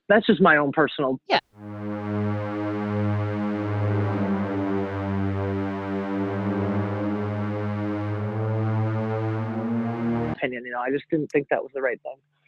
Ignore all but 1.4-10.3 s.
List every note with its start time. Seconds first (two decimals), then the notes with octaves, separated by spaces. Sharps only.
1.52 G#2
2.16 G#2
3.46 G2
3.77 F#2
4.10 G2
6.03 G#2
7.98 A2
9.26 A#2
9.91 D#2 D#3